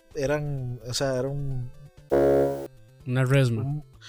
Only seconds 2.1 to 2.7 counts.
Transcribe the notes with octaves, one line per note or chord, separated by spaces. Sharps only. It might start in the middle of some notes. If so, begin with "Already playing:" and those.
C#2